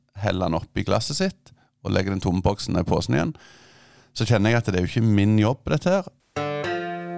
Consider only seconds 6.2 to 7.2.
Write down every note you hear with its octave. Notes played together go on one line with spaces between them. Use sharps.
D3
F3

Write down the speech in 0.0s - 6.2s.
heller han oppi glasset sitt og legger den tomme boksen i posen igjen. Så kjenner jeg at det er jo ikke min jobb, dette her.